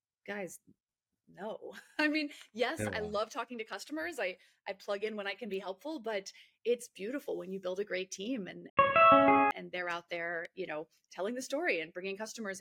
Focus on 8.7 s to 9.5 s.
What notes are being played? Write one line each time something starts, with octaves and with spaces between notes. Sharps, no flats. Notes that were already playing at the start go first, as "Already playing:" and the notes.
C#5
E5
C#4
G#4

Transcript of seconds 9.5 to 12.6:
and they're out there you know telling the story and bringing customers